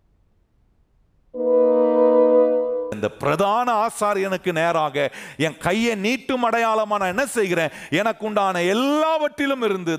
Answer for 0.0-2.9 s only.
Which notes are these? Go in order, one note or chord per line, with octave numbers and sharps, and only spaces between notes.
A#3 D#4 B4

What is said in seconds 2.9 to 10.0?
இந்த பிரதான ஆசாரியனுக்கு நேராக என் கையை நீட்டும் அடையாளமா நான் என்ன செய்கிறேன்? எனக்கு உண்டான எல்லாவற்றிலும் இருந்து